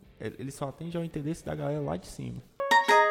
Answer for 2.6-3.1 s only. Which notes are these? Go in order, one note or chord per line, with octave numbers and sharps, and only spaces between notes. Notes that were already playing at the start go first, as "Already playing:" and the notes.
Already playing: C#5
A#5
G#4 D#5 A#5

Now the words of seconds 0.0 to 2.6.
Ele só atende ao interesse da galera lá de cima.